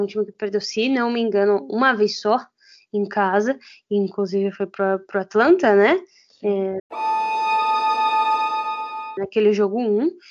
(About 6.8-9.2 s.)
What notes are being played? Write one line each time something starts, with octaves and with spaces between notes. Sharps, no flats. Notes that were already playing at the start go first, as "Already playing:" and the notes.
A5 D#6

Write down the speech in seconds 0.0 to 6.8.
um time que perdeu, se não me engano, uma vez só em casa, inclusive foi para o Atlanta, né? É,